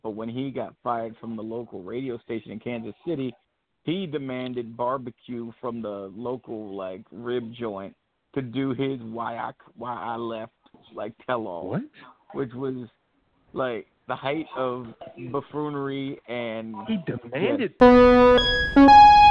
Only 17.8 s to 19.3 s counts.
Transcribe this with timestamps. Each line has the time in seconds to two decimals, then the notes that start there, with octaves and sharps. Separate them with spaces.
17.81 B3
18.38 G#6
18.76 C#4
18.88 G#5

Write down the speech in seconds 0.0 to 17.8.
but when he got fired from the local radio station in Kansas City, he demanded barbecue from the local like rib joint to do his why I why I left like tell all, What? Which was like the height of buffoonery and He demanded